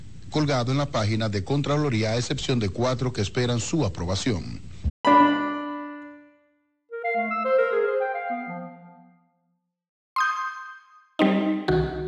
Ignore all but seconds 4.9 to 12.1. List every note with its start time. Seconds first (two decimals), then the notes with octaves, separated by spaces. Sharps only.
5.05 D4 B5
6.92 A#4
7.04 F5
7.16 A3
7.31 E6
7.45 C5
7.58 A#4
7.72 G#4
7.87 C5
8.00 G5
8.14 F5
8.30 B3
8.48 F3
10.16 C6 D#6 G6
11.19 G3 C4 D#4
11.68 C2 D#3 F#4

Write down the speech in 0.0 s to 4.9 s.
colgados en la página de Contraloría, a excepción de cuatro que esperan su aprobación.